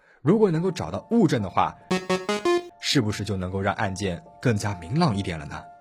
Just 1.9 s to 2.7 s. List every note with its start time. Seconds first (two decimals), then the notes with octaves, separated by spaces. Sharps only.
1.91 F#3 F#4
2.10 F#3 F#4
2.29 G#3 G#4
2.45 F4